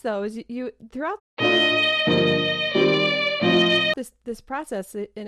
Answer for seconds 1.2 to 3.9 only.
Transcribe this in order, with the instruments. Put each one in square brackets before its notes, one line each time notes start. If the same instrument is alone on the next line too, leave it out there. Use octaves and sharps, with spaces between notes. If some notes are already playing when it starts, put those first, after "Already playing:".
[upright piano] A2 A3 D4 F4 [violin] D#5
[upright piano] G2 D3 F3 A#3 [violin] D#5
[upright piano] D#3 G3 C4 [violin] D5
[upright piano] A2 F3 C4 F4 [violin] D#5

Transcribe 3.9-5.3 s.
this this process, and